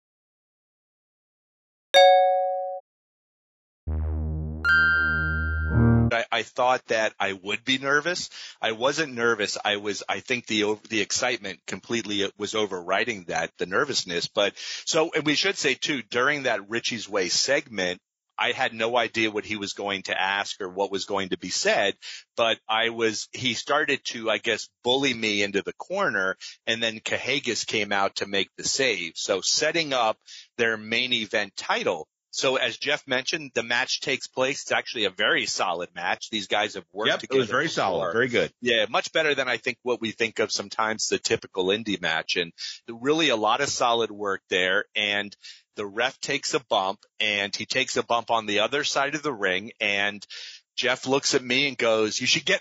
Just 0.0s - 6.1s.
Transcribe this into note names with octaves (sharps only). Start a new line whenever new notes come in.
C#5 F#5
D#2
F6 G6
D#2 A#2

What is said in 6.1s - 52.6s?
I, I thought that I would be nervous. I wasn't nervous. I was, I think the, the excitement completely uh, was overriding that, the nervousness. But so, and we should say too, during that Richie's Way segment, I had no idea what he was going to ask or what was going to be said, but I was, he started to, I guess, bully me into the corner and then Kahagas came out to make the save. So setting up their main event title. So as Jeff mentioned, the match takes place. It's actually a very solid match. These guys have worked yep, together. It was very before. solid, very good. Yeah, much better than I think what we think of sometimes the typical indie match and really a lot of solid work there. And the ref takes a bump and he takes a bump on the other side of the ring and Jeff looks at me and goes, you should get